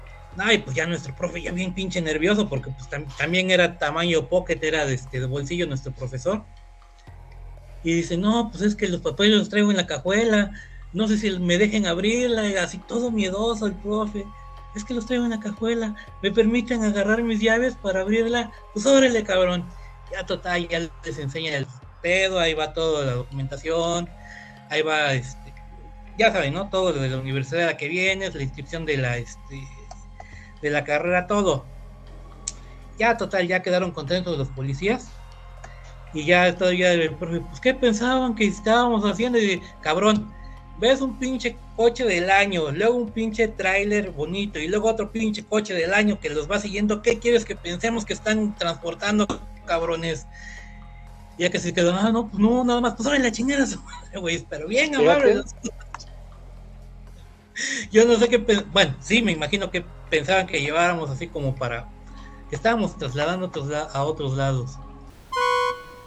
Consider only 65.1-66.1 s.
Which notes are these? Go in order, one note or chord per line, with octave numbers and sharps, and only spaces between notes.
B4 C6 C#6